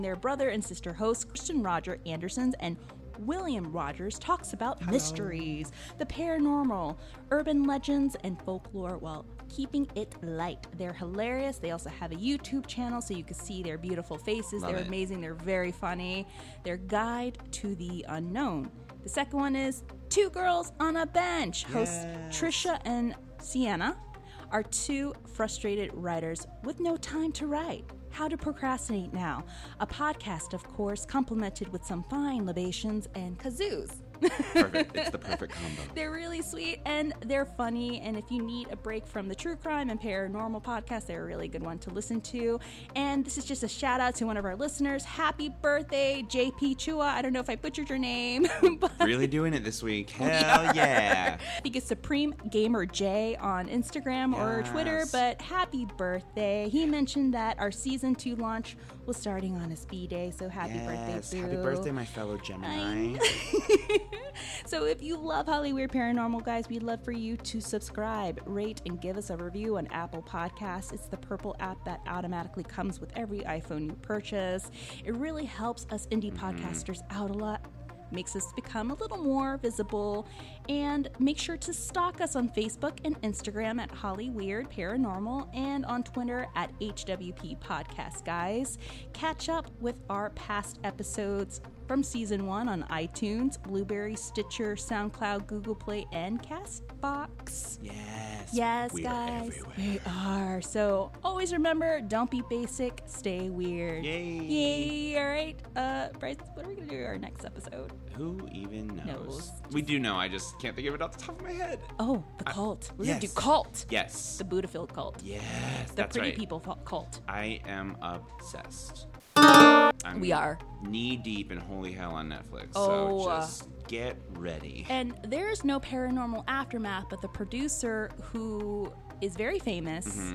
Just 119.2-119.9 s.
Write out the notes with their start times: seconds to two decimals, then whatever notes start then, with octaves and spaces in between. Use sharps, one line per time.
119.36 D4
119.42 D#4
119.48 C#4
119.54 D4
119.60 A#3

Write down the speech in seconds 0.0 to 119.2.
They're brother and sister hosts, Christian Roger Andersons and William Rogers talks about mysteries, the paranormal, urban legends, and folklore while keeping it light. They're hilarious. They also have a YouTube channel so you can see their beautiful faces. Love They're it. amazing. They're very funny. Their guide to the unknown. The second one is Two Girls on a Bench. Hosts Yes. Trisha and Sienna are two frustrated writers with no time to write. How to Procrastinate Now, a podcast, of course, complemented with some fine libations and kazoos. Perfect. It's the perfect combo. They're really sweet and they're funny. And if you need a break from the true crime and paranormal podcast, they're a really good one to listen to. And this is just a shout out to one of our listeners. Happy birthday, JP Chua. I don't know if I butchered your name, but Really doing it this week. Hell yeah. I think it's Supreme Gamer J on Instagram or Twitter, but happy birthday. He mentioned that our season two launch was starting on his B day, so happy Yes. birthday, Happy birthday, my fellow Gemini. So if you love Hollyweird Paranormal, guys, we'd love for you to subscribe, rate, and give us a review on Apple Podcasts. It's the purple app that automatically comes with every iPhone you purchase. It really helps us indie mm-hmm. podcasters out a lot. Makes us become a little more visible. And make sure to stalk us on Facebook and Instagram at Hollyweird Paranormal and on Twitter at HWP Podcast, guys. Catch up with our past episodes from season one on iTunes, Blubrry, Stitcher, SoundCloud, Google Play, and Castbox. Yes. Yes, we guys. Are. We are. So always remember, don't be basic, stay weird. Yay. Yay. All right. Uh, Bryce, what are we going to do our next episode? Who even knows? Knows. We do know. I just can't think of it off the top of my head. Oh, the cult. We're going to do cult. Yes. The Buddhafield cult. yes. The pretty right. people cult. I am obsessed.